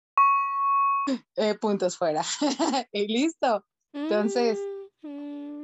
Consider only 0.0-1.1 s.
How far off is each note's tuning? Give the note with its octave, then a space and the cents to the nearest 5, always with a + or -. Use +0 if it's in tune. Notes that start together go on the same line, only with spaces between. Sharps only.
C#6 +0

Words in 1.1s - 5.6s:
eh, puntos fuera. y listo. Entonces, mm-hmm.